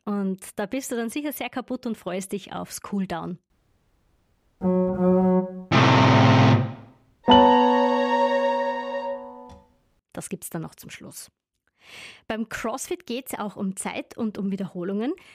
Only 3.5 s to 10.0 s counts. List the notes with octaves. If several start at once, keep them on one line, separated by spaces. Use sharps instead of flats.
F#3
F#3
A2 C3
B3 C#5 A5 A#5 F#7